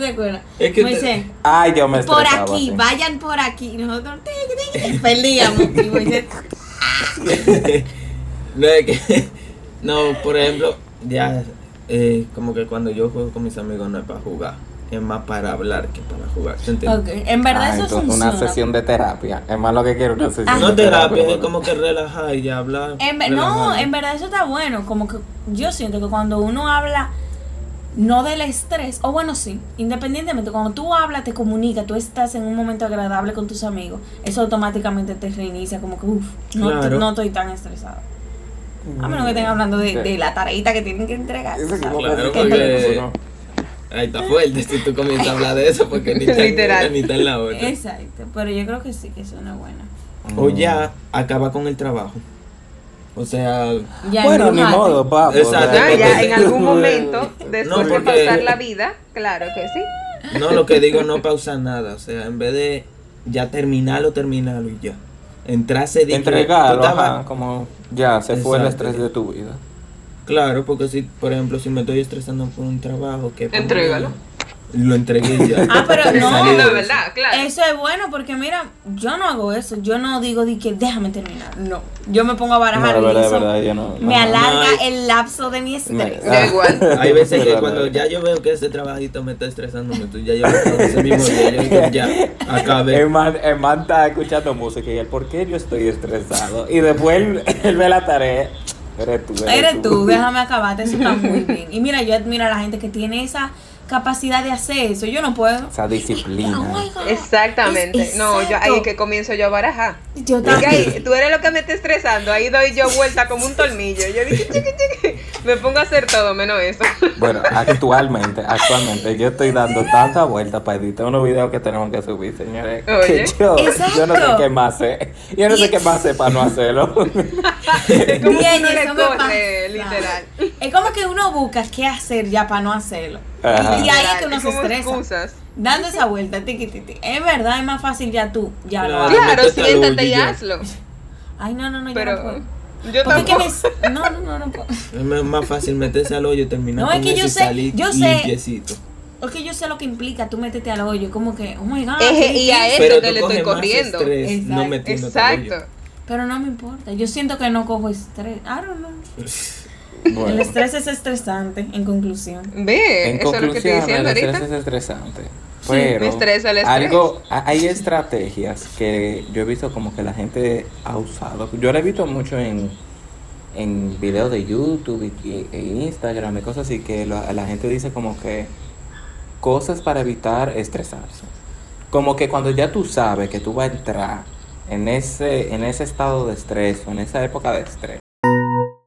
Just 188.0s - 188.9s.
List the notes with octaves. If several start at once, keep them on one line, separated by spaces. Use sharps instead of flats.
B2 B4 A#5